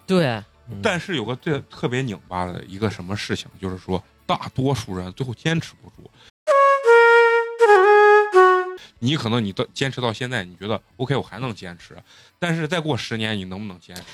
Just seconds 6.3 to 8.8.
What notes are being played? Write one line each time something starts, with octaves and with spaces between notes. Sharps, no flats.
D#5
C#5
A#4
A#4
G#4
F#4
G#4
F#4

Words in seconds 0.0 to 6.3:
对，嗯但是有个最特别拧巴的一个什么事情，就是说大多数人最后坚持不住。